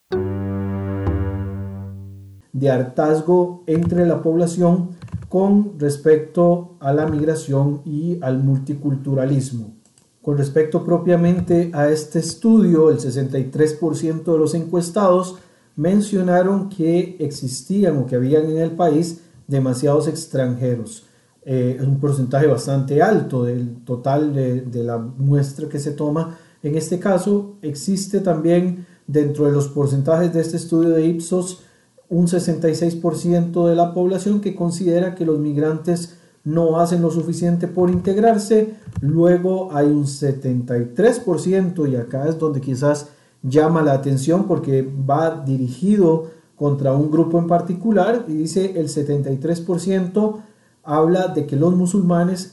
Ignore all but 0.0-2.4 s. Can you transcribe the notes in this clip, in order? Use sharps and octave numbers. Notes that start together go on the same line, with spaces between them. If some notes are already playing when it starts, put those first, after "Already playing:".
G2 F#4
E2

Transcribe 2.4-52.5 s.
de hartazgo entre la población con respecto a la migración y al multiculturalismo. Con respecto propiamente a este estudio, el 63% de los encuestados mencionaron que existían o que habían en el país demasiados extranjeros. Eh, es un porcentaje bastante alto del total de, de la muestra que se toma. En este caso, existe también dentro de los porcentajes de este estudio de Ipsos un 66% de la población que considera que los migrantes no hacen lo suficiente por integrarse. Luego hay un 73% y acá es donde quizás llama la atención porque va dirigido contra un grupo en particular y dice el 73% habla de que los musulmanes